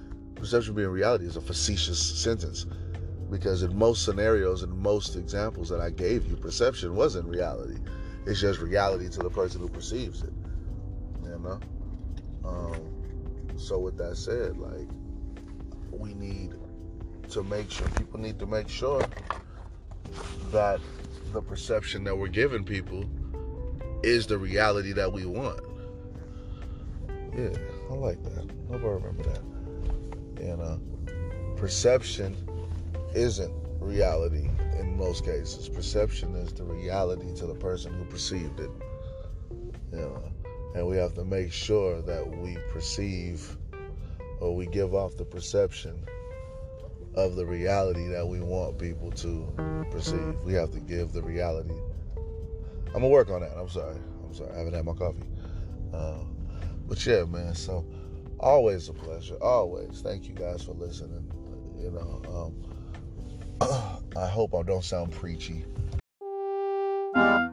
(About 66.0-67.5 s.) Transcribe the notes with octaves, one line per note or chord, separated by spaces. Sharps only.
G4
E2 G3 G#3 F5